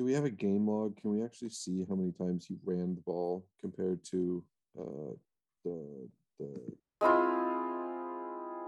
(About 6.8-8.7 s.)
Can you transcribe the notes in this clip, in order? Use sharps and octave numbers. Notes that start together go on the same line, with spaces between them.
G#3 C4 E4 F4